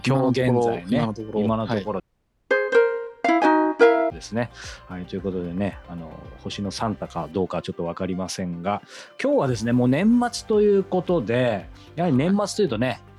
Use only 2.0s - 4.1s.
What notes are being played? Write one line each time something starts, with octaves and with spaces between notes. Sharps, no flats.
G#4 C5
A#4 C5
E4 F5
D#4 F#4 D#5 G#5
E4 A#4 E5 F5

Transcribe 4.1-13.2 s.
ですね、はい。ということでねあの星のサンタかどうかちょっと分かりませんが今日はですねもう年末ということでやはり年末というとね